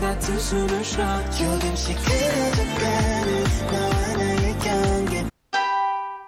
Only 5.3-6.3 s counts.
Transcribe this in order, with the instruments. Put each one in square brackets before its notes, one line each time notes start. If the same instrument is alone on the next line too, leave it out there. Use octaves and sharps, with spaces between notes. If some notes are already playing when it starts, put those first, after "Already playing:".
[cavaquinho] G4 G5 B5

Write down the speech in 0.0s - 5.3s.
같은 숨을 쉬어. 조금씩 흐려져가는 너와 나의 경계